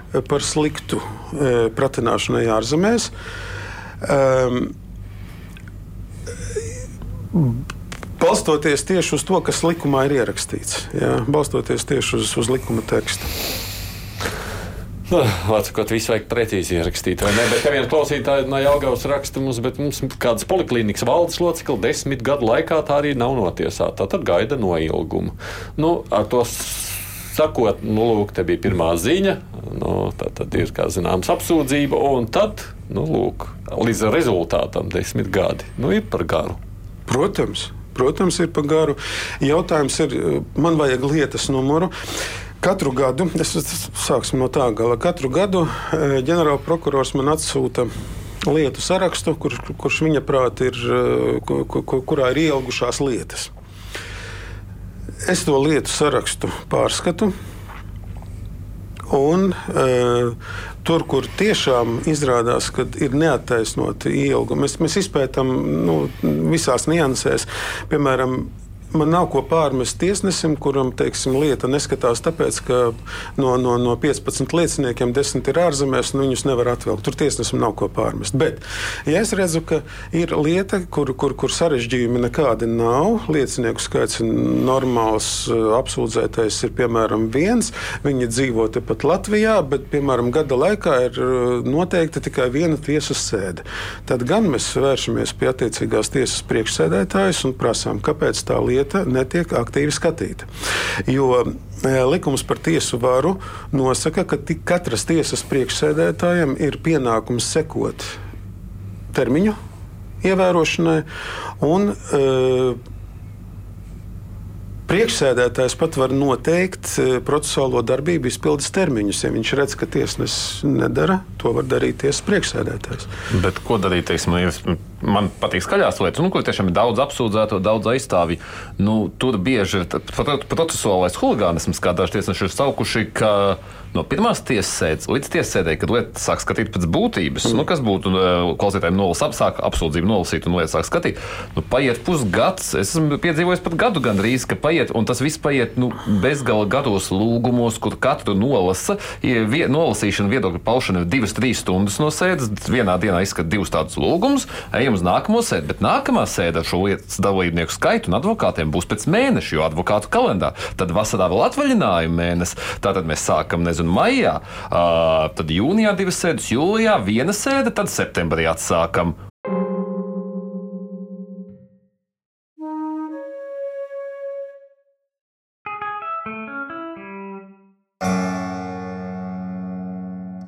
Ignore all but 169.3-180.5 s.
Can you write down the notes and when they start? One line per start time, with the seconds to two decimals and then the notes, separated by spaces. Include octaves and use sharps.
169.45 F#3 G3 G#4 C5
172.58 D#4
173.10 C#5
175.66 G#4
175.82 G#4
176.02 E5
176.26 A3
176.47 C#4
176.70 E4
176.96 G3
178.01 F#2 A2 D6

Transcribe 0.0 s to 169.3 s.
par sliktu pratināšanai ārzemēs. Balstoties tieši uz to, kas likumā ir ierakstīts. Jā, balstoties tieši uz, uz likuma tekstu. Atsakot, visu vajag precīzi ierakstīt. Ne? Bet kā viena klausītāja no Jālgavas raksta mums, bet mums kādas poliklīnikas valdes locekli desmit gadu laikā tā arī nav notiesāta. Tad gaida noilgumu. Nu, ar to sakot, nu, lūk, te bija pirmā ziņa, nu, tā tad ir, kā zināms, apsūdzība, un tad, nu, lūk, līdz rezultātam desmit gadi, nu, ir par garu. Protams. Protams, ir par garu. Jautājums ir, man vajag lietas numuru. Katru gadu, es sāksim no tā gala, katru gadu e, ģenerālprokurors man atsūta lietu sarakstu, kur, kurš viņa prāt ir, e, kur, kurā ir ielgušās lietas. Es to lietu sarakstu pārskatu. Un, uh, tur, kur tiešām izrādās, ka ir neattaisnoti ielgumi, mēs, mēs izpētām nu, visās niansēs. Piemēram, man nav ko pārmest tiesnesim, kuram teiksim, lieta neskatās tāpēc, ka no, no, no 15 lieciniekiem 10 ir ārzemēs, un viņus nevar atvilkt. Tur tiesnesim nav ko pārmest. Bet, ja es redzu, ka ir lieta, kur, kur, kur sarežģījumi nekādi nav, liecinieku skaits ir normāls, apsūdzētais ir piemēram viens, viņi dzīvo tepat Latvijā, bet piemēram gada laikā ir noteikta tikai viena tiesas sēde. Tad gan mēs vēršamies pie attiecīgās tiesas priekšsēdētājas un prasām, kāpēc tā lieta lieta netiek aktīvi skatīta. Jo e, likums par tiesu varu nosaka, ka katras tiesas priekšsēdētājiem ir pienākums sekot termiņu ievērošanai un uh, Priekšsēdētājs pat var noteikt eh, procesuālo darbību izpildes termiņus. Ja viņš redz, ka tiesnesis nedara, to var darīt tiesas priekšsēdētājs. Bet ko darīt? Teiksim, ja man patīk skaļās lietas, nu, kur tiešām ir daudz apsūdzēto, daudz aizstāvju. Nu, tur bieži ir procesuālais huligānisms, kā daži tiesneši ir saukuši. Ka, no pirmās tiesas sēdes līdz tiesas sēdē, kad lieta sāk skatīt pēc būtības, mm. nu, kas būtu e, klausītājiem nolasīt, apsāk apsūdzību nolasīt un lietu sāk skatīt, nu, paiet pusgads. Es esmu piedzīvojis pat gadu gandrīz, ka paiet, un tas viss paiet nu, bezgala gados lūgumos, kur katru nolasa. Ja vie, nolasīšana, viedokļu paušana ir divas, trīs stundas no sēdes. Vienā dienā izskata divus tādus lūgumus, ejam uz nākamo sēdi, bet nākamā sēde ar šo lietas dalībnieku skaitu un advokātiem būs pēc mēneša, jo advokātu kalendārā. Tad vasarā vēl atvaļinājuma mēnesis. Tātad mēs sākam, nezinu, un maijā. Uh, tad jūnijā divas sēdes, jūlijā viena sēde, tad septembrī atsākam.